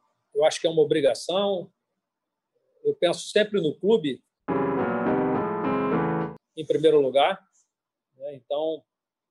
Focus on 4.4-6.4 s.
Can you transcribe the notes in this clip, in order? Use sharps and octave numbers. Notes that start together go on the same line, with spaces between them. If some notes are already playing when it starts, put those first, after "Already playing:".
F#2 C#3 E3 G3 C4
A#1 A#2 F#3 B3
F2 C3 D#3 G3 B3
A2 F3 G#3
F#2 C#3 E3 G#3 C4
E2 C#3 E3 A3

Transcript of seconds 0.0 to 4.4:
eu acho que é uma obrigação. Eu penso sempre no clube